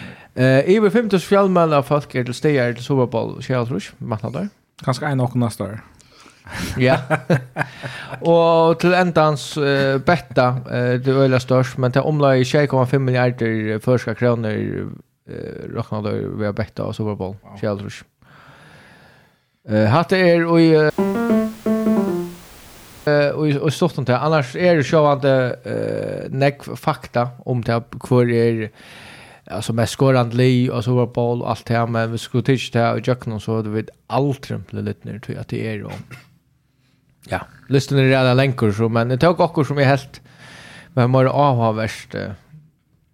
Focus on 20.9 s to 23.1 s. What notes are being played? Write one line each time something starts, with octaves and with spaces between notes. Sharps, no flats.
G3
A#3
A3
A3
A3
G3
F3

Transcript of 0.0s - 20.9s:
Eh över 50 fjällmän av folk är till stegar till Super Bowl Charles matnader. Kanske en och nästa år. Ja. Och till ändans uh, betta uh, det är störst men till omlag 6,5 miljarder förska kronor eh räknade vi har bättre och så var boll. Eh hade er och